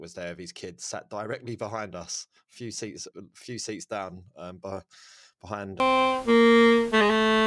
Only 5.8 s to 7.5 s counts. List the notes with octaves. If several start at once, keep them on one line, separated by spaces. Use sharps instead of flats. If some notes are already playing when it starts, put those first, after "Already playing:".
Already playing: C4
A#3
A3
G#3
A3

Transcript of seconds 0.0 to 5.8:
was there with his kids sat directly behind us, a few seats, a few seats down, um, beh- behind.